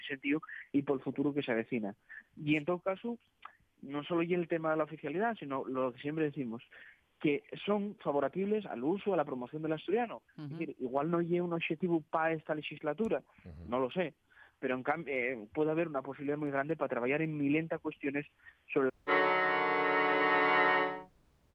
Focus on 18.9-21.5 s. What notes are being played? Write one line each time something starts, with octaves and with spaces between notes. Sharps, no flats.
D3 D#3 F#3